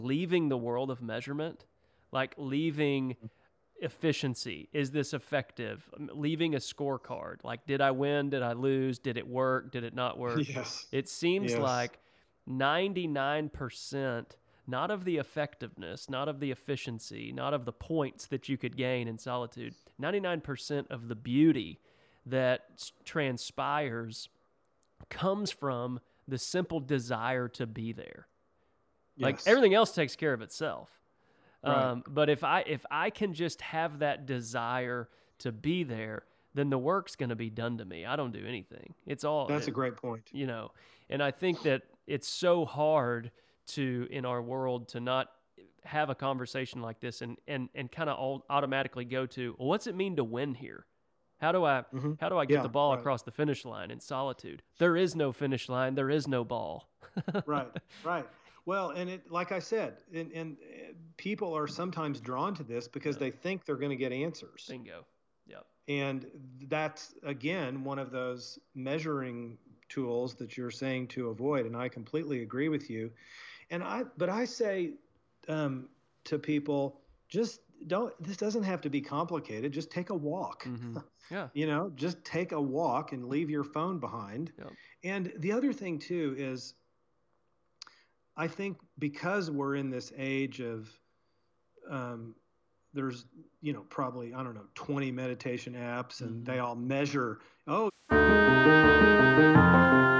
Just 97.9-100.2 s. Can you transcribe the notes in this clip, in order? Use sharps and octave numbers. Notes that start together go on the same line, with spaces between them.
D2 D#4
G#3
C3
D#3
D2
G#3
C3
D#3
F2 F4
C4
C3